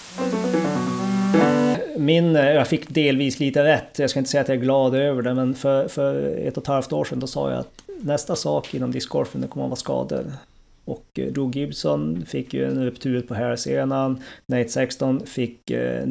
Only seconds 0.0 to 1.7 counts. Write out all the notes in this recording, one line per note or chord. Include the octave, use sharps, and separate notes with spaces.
F#3
C4
B3
A3
B3
E3
D3
B2
B2
G3
E3
D3 B3